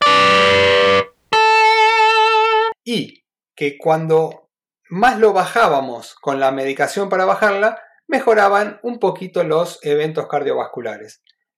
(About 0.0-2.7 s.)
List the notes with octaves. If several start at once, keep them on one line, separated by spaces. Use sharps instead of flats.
B4 D5
A4